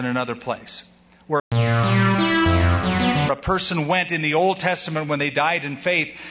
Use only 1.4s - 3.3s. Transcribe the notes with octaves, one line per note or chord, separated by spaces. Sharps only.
A#2
G3
E4
F2
F#3
B3
D3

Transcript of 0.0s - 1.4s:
in another place, where